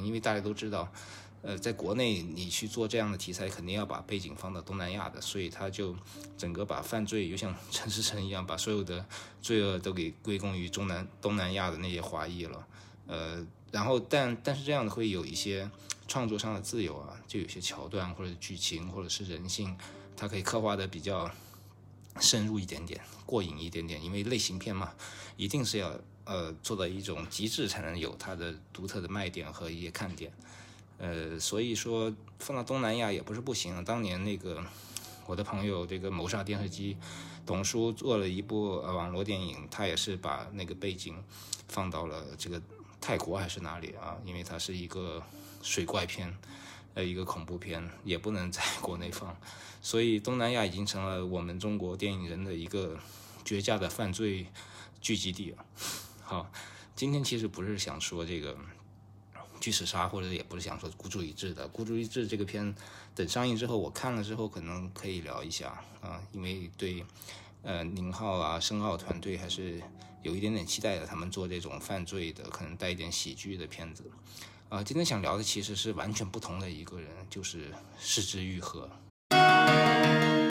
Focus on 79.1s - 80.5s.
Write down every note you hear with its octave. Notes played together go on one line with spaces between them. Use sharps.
D#3 F#4
A#3
D#3 D#4
A#3
D#3
A#3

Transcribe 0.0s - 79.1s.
因为大家都知道，呃，在国内你去做这样的题材，肯定要把背景放到东南亚的，所以他就整个把犯罪又像 陈思诚一样，把所有的罪恶都给归功于中南东南亚的那些华裔了。呃，然后但但是这样的会有一些创作上的自由啊，就有些桥段或者剧情或者是人性，它可以刻画的比较。深入一点点，过瘾一点点，因为类型片嘛，一定是要呃做到一种极致，才能有它的独特的卖点和一些看点。呃，所以说放到东南亚也不是不行。当年那个我的朋友这个谋杀电视机董叔做了一部网络电影，他也是把那个背景放到了这个泰国还是哪里啊？因为它是一个水怪片。呃，一个恐怖片也不能在 国内放，所以东南亚已经成了我们中国电影人的一个绝佳的犯罪聚集地了。好，今天其实不是想说这个《巨齿鲨》，或者也不是想说孤注一掷的。孤注一掷这个片等上映之后，我看了之后可能可以聊一下啊，因为对呃宁浩啊、申奥团队还是有一点点期待的，他们做这种犯罪的，可能带一点喜剧的片子。啊，今天想聊的其实是完全不同的一个人，就是失之愈合。